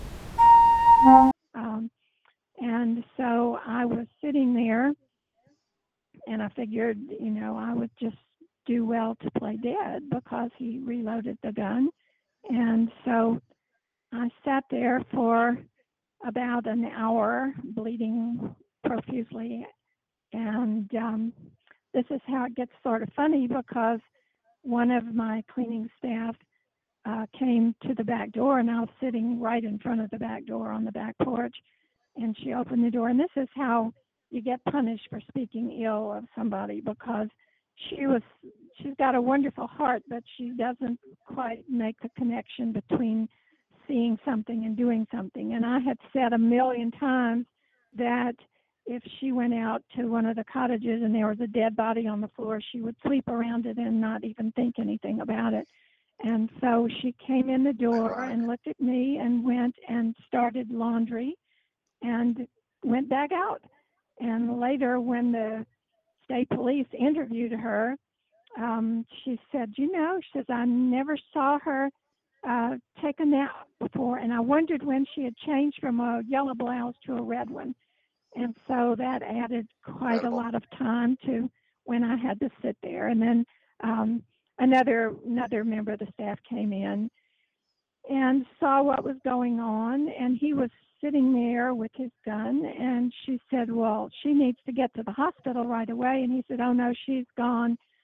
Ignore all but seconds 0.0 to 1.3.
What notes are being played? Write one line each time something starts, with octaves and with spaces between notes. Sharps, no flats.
A#5
C4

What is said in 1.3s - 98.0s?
Um, and so I was sitting there and I figured, you know, I would just do well to play dead because he reloaded the gun. And so I sat there for about an hour, bleeding profusely. And um, this is how it gets sort of funny because one of my cleaning staff uh, came to the back door, and I was sitting right in front of the back door on the back porch. And she opened the door, and this is how you get punished for speaking ill of somebody because she was she's got a wonderful heart, but she doesn't quite make the connection between seeing something and doing something. And I had said a million times that if she went out to one of the cottages and there was a dead body on the floor, she would sweep around it and not even think anything about it. And so she came in the door and looked at me and went and started laundry and went back out. And later, when the state police interviewed her, um, she said, You know, she says, I never saw her uh, take a nap before, and I wondered when she had changed from a yellow blouse to a red one. And so that added quite a lot of time to when I had to sit there. And then um, another another member of the staff came in and saw what was going on, and he was sitting there with his gun. And she said, "Well, she needs to get to the hospital right away." And he said, "Oh no, she's gone.